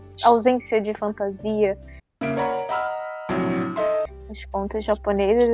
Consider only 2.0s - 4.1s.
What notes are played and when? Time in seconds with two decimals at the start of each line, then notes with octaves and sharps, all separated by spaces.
2.21 C#3 A#3 E5 D7
2.36 A#4 C#5 D5 F#5 A#5 B5
2.69 D#5 F#5 A#5 B5 E6 F6
3.29 A#1 A2 C3 F#3
3.76 D#4 A4 D#5 E5 C6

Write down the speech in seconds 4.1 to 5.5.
nos contos japoneses.